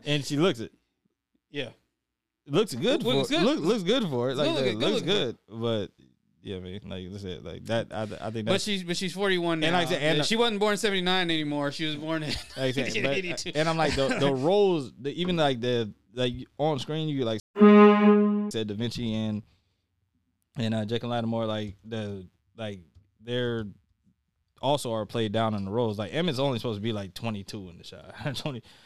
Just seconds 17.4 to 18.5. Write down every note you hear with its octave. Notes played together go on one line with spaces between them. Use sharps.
G#3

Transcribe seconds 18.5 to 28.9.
said Da'Vinchi and and uh, Jacob Latimore, like the like they're also are played down in the roles. Like Emmett's only supposed to be like 22 in the shot, 20